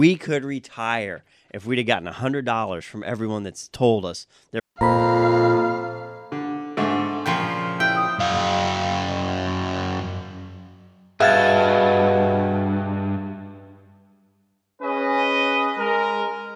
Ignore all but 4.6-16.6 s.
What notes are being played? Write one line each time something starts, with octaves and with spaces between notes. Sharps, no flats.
F2 A#2 F5 A#5 B5
D3
G#2 D3 A3
A#2 C#3 F3 G5
E4 G5 G6
D#6
F#2 F5
G2 B2 G#4 E5 F5 G#6 A6
C#4 G#4 B4 D#5
G#3 A#4